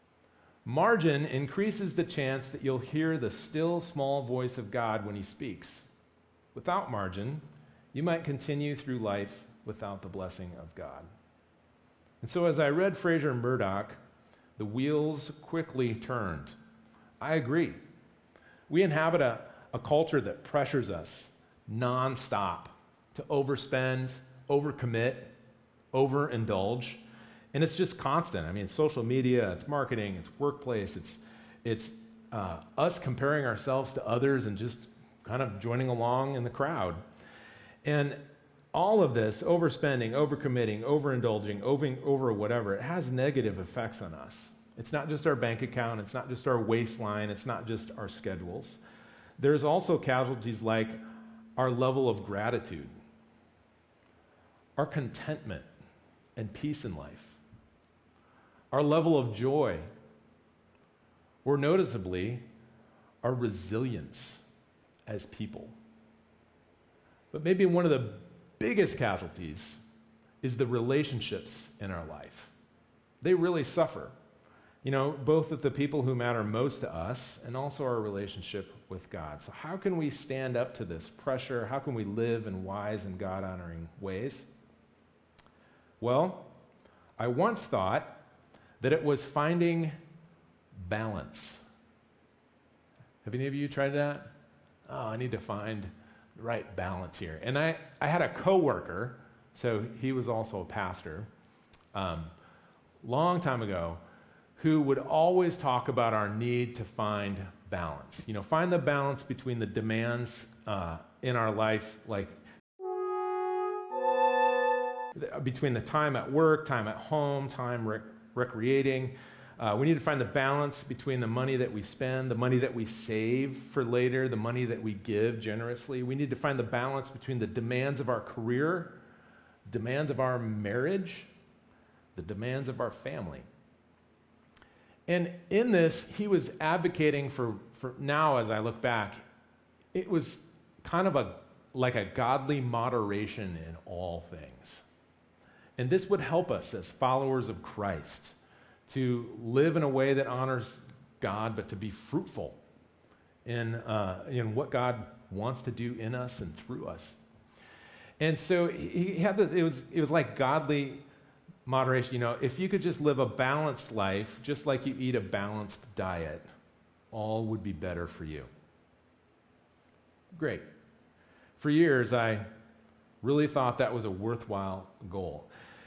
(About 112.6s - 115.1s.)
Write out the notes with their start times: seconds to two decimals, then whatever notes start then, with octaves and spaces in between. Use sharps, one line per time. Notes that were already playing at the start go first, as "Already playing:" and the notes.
112.81 F#4 G#4
113.93 B3 C5 A5